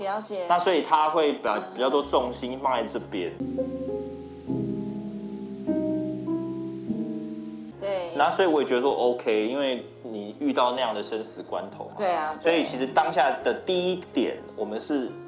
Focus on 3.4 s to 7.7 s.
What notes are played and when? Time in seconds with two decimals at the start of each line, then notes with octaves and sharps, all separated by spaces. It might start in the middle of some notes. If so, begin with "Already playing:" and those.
Already playing: E2 C#3 F#3 C4
3.58 C5
3.88 G#4
4.47 C2 C3 E3 G#3
5.67 C2 C3 F#3 D#4
6.27 E4
6.87 D#2 D#3 A3